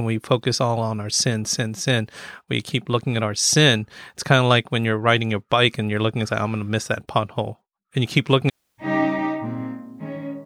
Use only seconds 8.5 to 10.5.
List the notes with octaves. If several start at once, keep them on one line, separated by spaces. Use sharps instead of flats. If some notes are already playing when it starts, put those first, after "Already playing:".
C#3 G3 C#4 D#4 G4
A#2 G#3 C4
D#3 G#3 C#4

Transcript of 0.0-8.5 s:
we focus all on our sin, sin, sin, we keep looking at our sin. It's kind of like when you're riding your bike and you're looking and say, I'm going to miss that pothole. And you keep looking